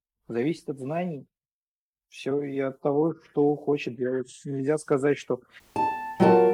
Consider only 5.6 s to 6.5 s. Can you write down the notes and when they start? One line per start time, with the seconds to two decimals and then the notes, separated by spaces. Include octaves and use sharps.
5.76 A5
6.20 F#3 F4 F#4 A#4 A5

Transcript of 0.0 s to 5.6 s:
Зависит от знаний. Все и от того, что хочет делать. Нельзя сказать, что